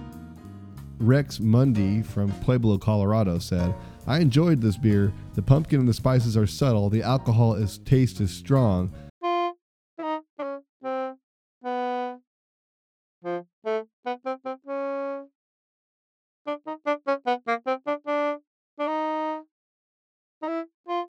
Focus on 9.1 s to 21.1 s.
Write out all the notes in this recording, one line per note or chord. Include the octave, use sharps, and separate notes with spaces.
F4
E4
D#4
D4
C#4
C4
B3
F3
A3
B3
C4
C4
C#4
D4
D#4
D4
C#4
B3
A#3
C4
D4
D4
D4
D#4
D#4
E4
F4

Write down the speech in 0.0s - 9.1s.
Rex Mundy from Pueblo, Colorado said, I enjoyed this beer. The pumpkin and the spices are subtle. The alcohol is taste is strong.